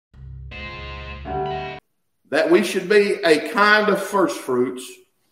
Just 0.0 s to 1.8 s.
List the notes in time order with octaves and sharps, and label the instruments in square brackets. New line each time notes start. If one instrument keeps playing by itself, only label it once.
[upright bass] C2 G2
[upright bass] D#1 C#2 [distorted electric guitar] G#3 C5
[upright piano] D2 G3 [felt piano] E5 F#5
[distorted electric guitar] D#5 B5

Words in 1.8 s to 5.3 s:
that we should be a kind of first fruits